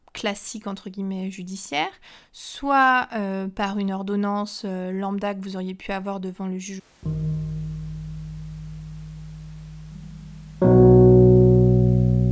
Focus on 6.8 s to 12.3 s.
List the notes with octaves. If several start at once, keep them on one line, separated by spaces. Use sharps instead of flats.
G#1 F#2 D#3
B1 B2 F#3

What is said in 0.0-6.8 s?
classique entre guillemets judiciaire, soit euh, par une ordonnance euh, lambda que vous auriez pu avoir devant le juge